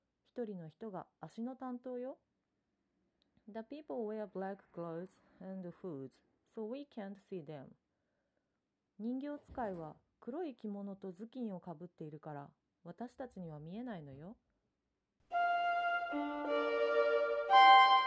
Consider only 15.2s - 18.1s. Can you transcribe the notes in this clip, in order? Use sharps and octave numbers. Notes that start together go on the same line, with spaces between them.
F5
D4
A#4 D5
G5 C6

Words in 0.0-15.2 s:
1人の人が足の担当よ。The people wear black clothes and hoods, so we can't see them. 人形使いは黒い着物と頭巾をかぶっているから私たちには見えないのよ。